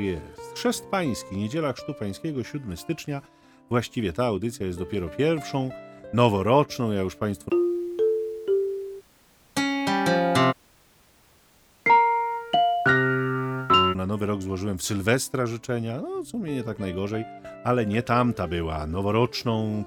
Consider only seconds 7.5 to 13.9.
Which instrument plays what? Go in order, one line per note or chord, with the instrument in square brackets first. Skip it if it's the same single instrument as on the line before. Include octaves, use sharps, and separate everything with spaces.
[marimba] F4
A4
G4
[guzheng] C#4
G3
F3
C3
[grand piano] A#4 [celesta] A#5 C7
[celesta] F5 F#7
[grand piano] C3 F6 A#6 [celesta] F#6
[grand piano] F#2 [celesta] E6 F7